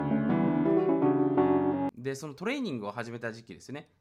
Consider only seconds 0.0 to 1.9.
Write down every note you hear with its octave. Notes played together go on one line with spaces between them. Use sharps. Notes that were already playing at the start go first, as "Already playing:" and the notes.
Already playing: D2 C#3
A3 C#4
E3 G3 B3
B3 D4
G3 E4
F#4
C#4 E4
C#3 D4 F#4
F#2 D4 F#4
C#4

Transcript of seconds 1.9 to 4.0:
でそのトレーニングを始めた時期ですね。